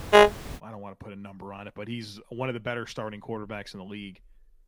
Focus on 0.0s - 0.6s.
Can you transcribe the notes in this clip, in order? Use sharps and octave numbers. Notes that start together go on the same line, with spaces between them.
G#3